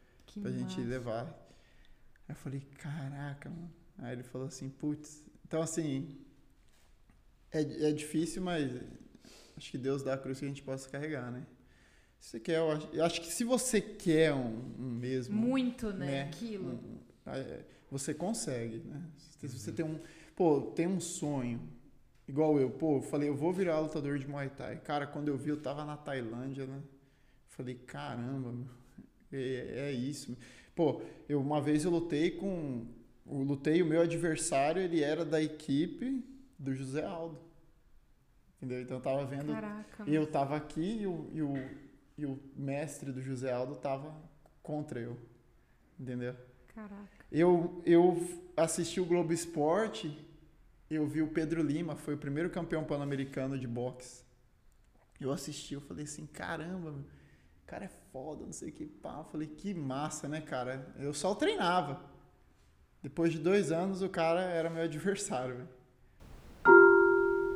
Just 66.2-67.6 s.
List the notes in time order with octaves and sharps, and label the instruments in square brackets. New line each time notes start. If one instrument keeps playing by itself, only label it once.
[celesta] F4 G4 A#5 F6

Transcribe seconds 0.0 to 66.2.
que pra massa. gente levar. Aí eu falei, caraca, mano. Aí ele falou assim, putz. Então, assim, é, é difícil, mas acho que Deus dá a cruz que a gente possa carregar, né? você quer, eu acho, eu acho, que se você quer um, um mesmo. Muito, né? né aquilo. Um, é, você consegue, né? Se você tem um. Pô, tem um sonho. Igual eu, pô, eu falei, eu vou virar lutador de Muay Thai. Cara, quando eu vi, eu tava na Tailândia, né? Falei, caramba, meu, é, é isso. Pô, eu, uma vez eu lutei com. Eu lutei, o meu adversário, ele era da equipe do José Aldo. Entendeu? Então eu tava vendo. Caraca. Eu tava aqui e o, e o e o mestre do José Aldo tava contra eu. Entendeu? Caraca. Eu, eu assisti o Globo Esporte, eu vi o Pedro Lima, foi o primeiro campeão pan-americano de boxe. Eu assisti, eu falei assim, caramba, meu, cara é foda, não sei o que, pá. Eu falei, que massa, né, cara? Eu só treinava. Depois de dois anos, o cara era meu adversário, velho.